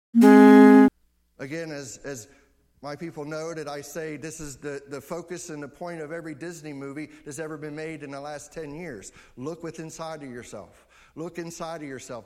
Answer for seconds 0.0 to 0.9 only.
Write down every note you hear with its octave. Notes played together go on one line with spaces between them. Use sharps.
A#3
G#3 C4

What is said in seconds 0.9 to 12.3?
Again, as, as my people know that I say this is the, the focus and the point of every Disney movie that's ever been made in the last 10 years. Look within inside of yourself. Look inside of yourself.